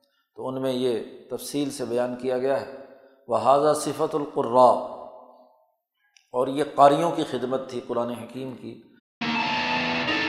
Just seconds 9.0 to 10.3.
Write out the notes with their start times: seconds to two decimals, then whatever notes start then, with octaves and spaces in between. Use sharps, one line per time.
9.22 A#3 D#4
9.35 E2 A5
10.08 D#4 A4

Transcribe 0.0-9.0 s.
تو ان میں یہ تفصیل سے بیان کیا گیا ہے۔ وہ حاضہ صفت القرا اور یہ قاریوں کی خدمت تھی قرآن حکیم کی